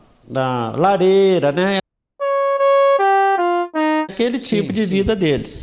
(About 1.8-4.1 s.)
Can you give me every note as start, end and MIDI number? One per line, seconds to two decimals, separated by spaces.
2.21 2.58 73
2.59 2.97 73
2.99 3.36 67
3.38 3.63 65
3.75 4.01 63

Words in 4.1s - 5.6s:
Aquele Sim, tipo de sim. vida deles.